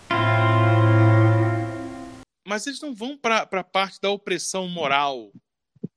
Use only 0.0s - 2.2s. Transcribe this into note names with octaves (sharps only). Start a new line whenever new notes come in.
A2 C4 E4 F4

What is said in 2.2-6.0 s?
mas eles não vão para a parte da opressão moral.